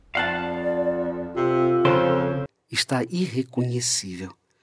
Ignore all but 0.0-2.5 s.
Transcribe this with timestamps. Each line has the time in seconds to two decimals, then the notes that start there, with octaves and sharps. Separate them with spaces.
0.15 F2 D5 F5 F#5 A5
1.36 C3 F4 A4
1.85 F2 C#3 C5 C6